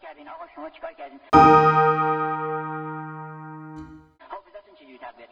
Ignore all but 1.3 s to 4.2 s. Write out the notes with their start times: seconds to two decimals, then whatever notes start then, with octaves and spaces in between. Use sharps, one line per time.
1.33 D#3 A#4 G5 D#6